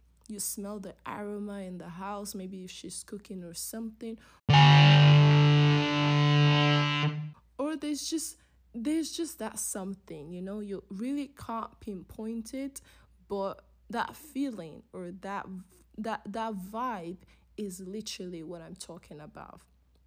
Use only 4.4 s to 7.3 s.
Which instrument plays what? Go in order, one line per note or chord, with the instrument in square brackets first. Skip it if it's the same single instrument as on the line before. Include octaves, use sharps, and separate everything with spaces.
[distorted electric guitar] D3 G#5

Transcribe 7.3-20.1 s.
or there's just there's just that something you know? You really can't pinpoint it but that feeling or that that that vibe is literally what I'm talking about.